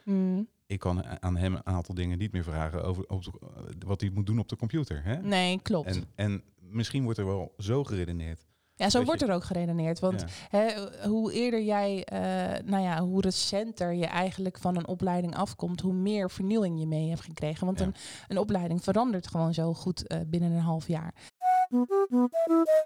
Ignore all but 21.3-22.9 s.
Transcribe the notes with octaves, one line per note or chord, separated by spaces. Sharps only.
F#5
B3
G4
B3
E5
E4
D#5